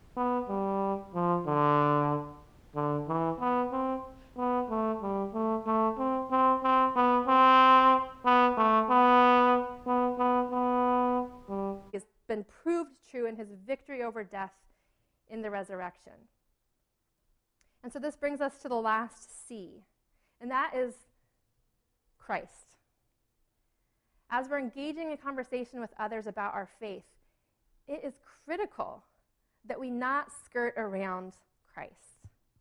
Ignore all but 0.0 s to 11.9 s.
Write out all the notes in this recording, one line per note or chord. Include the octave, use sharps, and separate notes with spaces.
B3
G3
F3
D3
D3
E3
B3
C4
B3
A3
G3
A3
A3
C4
C4
C4
B3
C4
B3
A3
B3
B3
B3
B3
G3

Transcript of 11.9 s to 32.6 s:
has been proved true in his victory over death in the resurrection. And so this brings us to the last C, and that is Christ. As we're engaging in conversation with others about our faith, it is critical that we not skirt around Christ.